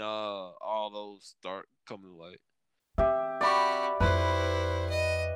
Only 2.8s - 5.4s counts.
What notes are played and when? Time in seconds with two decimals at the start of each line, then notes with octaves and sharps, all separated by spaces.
2.98 C4 G4 E5
3.41 F#4 G4 D5 B5 C#6
4.00 F2 E4 F4 B4 C5
4.89 D#5